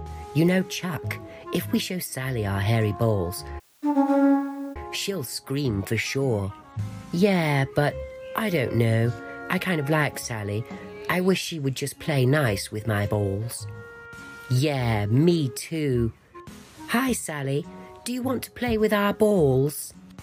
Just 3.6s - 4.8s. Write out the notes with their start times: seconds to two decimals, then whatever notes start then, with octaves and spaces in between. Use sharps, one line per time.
3.83 D4
3.95 C#4
4.06 C#4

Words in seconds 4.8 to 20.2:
she'll scream for sure. Yeah, but I don't know. I kind of like Sally. I wish she would just play nice with my balls. Yeah, me too. Hi, Sally. Do you want to play with our balls?